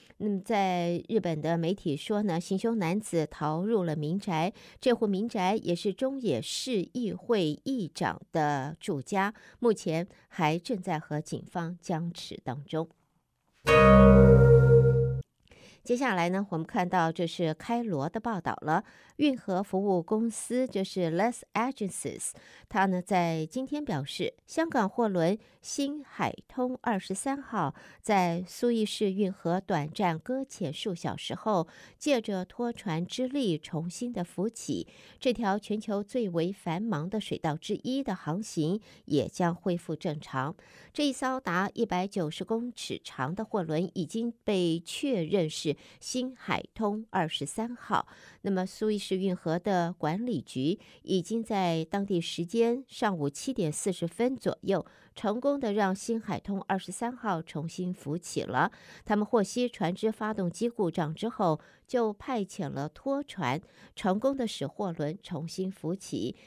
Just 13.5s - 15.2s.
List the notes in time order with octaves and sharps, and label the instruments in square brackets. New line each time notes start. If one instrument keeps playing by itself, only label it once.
[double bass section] C2 [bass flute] A#4 [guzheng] B4 C#5 D#5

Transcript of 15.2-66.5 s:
接下来呢，我们看到这是开罗的报道了。运河服务公司就是 Less Agencies，他呢在今天表示，香港货轮新海通二十三号在苏伊士运河短暂搁浅数小时后，借着拖船之力重新的浮起，这条全球最为繁忙的水道之一的航行也将恢复正常。这一艘达一百九十公尺长的货轮已经被确认。是新海通二十三号。那么，苏伊士运河的管理局已经在当地时间上午七点四十分左右，成功的让新海通二十三号重新浮起了。他们获悉船只发动机故障之后，就派遣了拖船，成功的使货轮重新浮起。